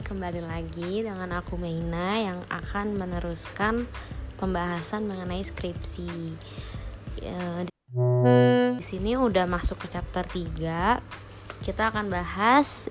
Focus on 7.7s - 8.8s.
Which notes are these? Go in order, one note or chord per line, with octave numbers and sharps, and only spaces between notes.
B2
B3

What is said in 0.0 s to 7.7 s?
kembali lagi dengan aku Meina yang akan meneruskan pembahasan mengenai skripsi. E, di